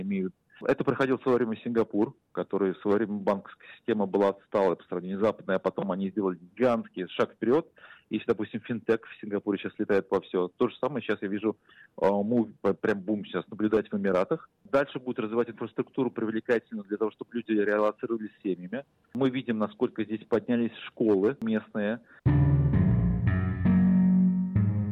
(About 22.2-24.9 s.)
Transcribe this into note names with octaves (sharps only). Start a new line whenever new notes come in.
D#2 C#3 B3 D4
G#1 F#2 G#3
A#1
F#2
F#3 A#3
G#2